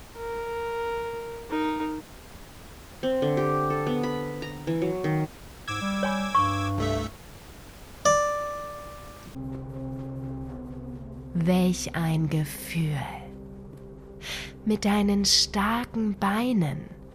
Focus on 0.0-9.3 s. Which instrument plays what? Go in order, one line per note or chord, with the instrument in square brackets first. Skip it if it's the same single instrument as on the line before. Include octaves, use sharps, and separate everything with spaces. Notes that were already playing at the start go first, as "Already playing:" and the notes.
[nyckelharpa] A#4
D#4 A#4
[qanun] C4
D3
G4
A4
B3
B5
A#5
E3
F#3
D#3
[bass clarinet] G#2 [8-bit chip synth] D6 E6 G#6
[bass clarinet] G3
[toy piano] C#5 G#5 B5
[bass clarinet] G2 [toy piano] C#6
[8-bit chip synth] C2 A3 E5
[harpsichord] D5